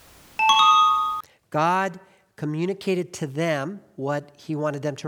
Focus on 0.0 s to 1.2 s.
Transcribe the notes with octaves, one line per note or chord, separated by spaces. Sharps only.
A5
C#6
D#6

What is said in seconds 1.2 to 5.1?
God communicated to them what he wanted them to